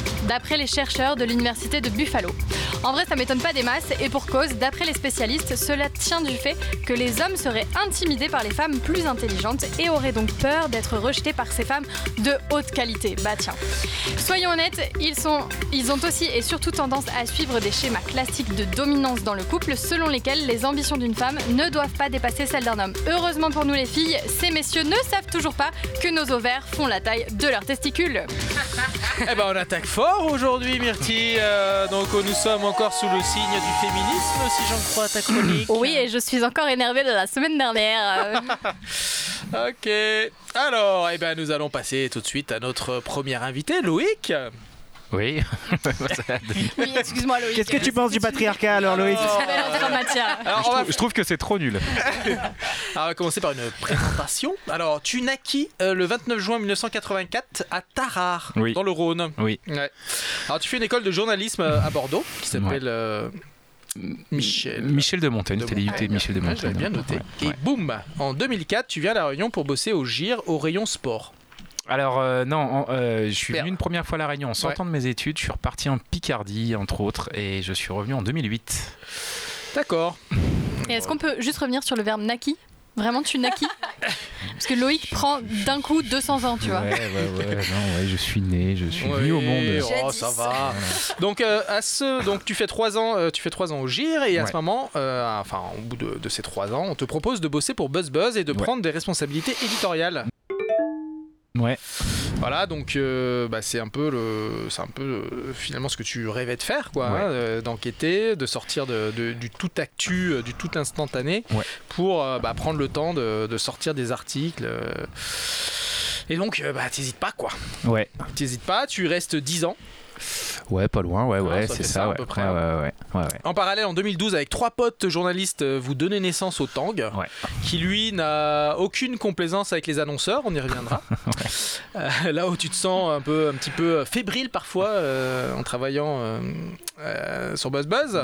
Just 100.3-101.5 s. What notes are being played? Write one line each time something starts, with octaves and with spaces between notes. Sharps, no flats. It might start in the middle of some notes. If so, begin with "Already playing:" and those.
G4
A4
E5
D#4